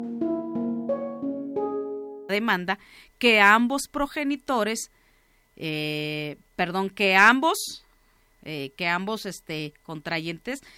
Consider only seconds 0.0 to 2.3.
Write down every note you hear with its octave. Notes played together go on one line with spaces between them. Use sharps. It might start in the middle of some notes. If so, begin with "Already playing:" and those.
Already playing: A#3
E4
A#3
C#5
C#4
G#4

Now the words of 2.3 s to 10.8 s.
demanda que ambos progenitores, eh, perdón, que ambos, eh, que ambos este, contrayentes